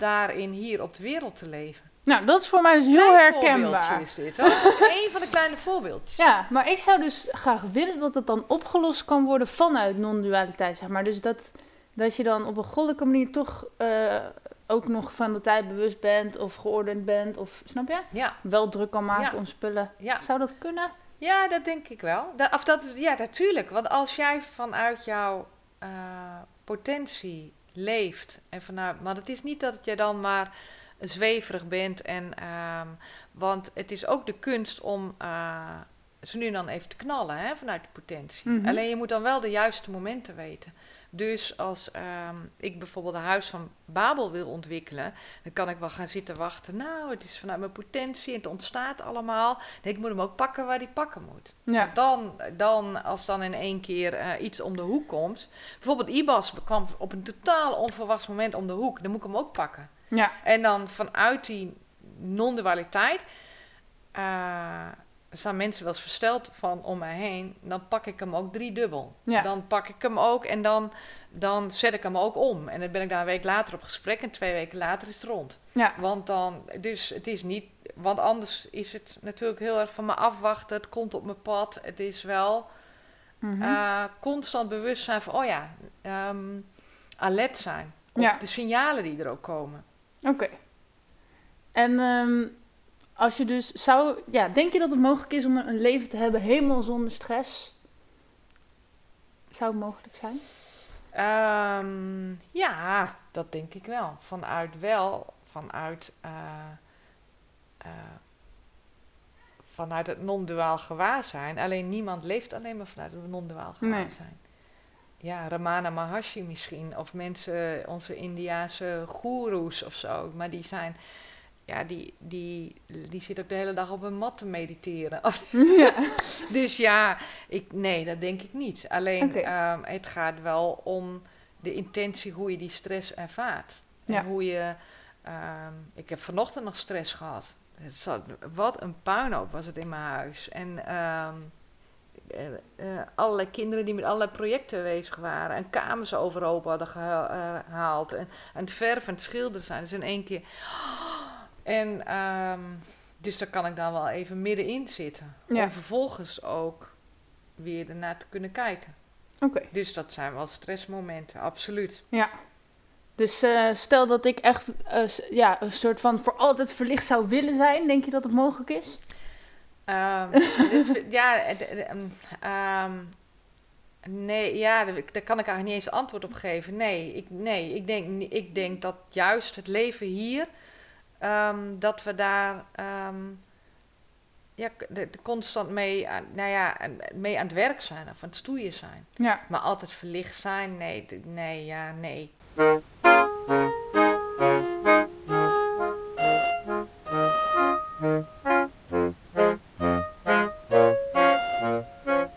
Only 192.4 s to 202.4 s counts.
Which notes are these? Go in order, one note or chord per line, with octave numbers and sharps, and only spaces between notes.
D#3
A#3 C#4 F4 G#4
C#3 A#4
G#3 D#4 G#4
C#3 F4
G#3 D#4
D#3 G#4
G#3 F4
D#3 F5
G#3 F4
D#3 D#5
C#4 F4
D#3
C#4 F4
F2
F3 G#3
F2 D#5
F3 G#3 D#5
A#2 C#5
F3 C#4 F5
A#2
F3 C#4